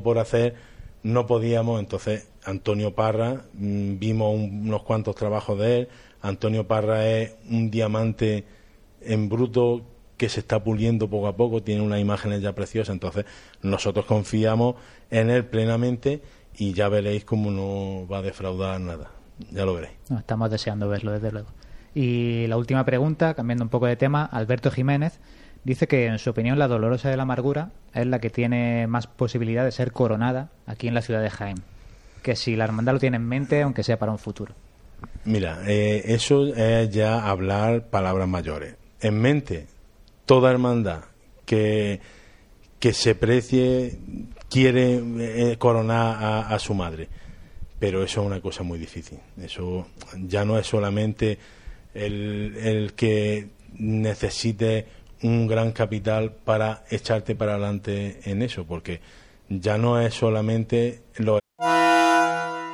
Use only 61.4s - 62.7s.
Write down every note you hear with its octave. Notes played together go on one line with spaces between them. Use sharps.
E3 B4 F5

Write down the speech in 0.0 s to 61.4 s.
por hacer no podíamos, entonces Antonio Parra, mm, vimos unos cuantos trabajos de él, Antonio Parra es un diamante en bruto que se está puliendo poco a poco, tiene unas imágenes ya preciosas, entonces nosotros confiamos en él plenamente y ya veréis cómo no va a defraudar nada ya lo veréis. estamos deseando verlo, desde luego. Y la última pregunta, cambiando un poco de tema, Alberto Jiménez dice que, en su opinión, la Dolorosa de la Amargura es la que tiene más posibilidad de ser coronada aquí en la ciudad de Jaén. Que si la hermandad lo tiene en mente, aunque sea para un futuro. Mira, eh, eso es ya hablar palabras mayores. En mente, toda hermandad que, que se precie quiere eh, coronar a su madre pero eso es una cosa muy difícil. Eso ya no es solamente el, el que necesite un gran capital para echarte para adelante en eso, porque ya no es solamente los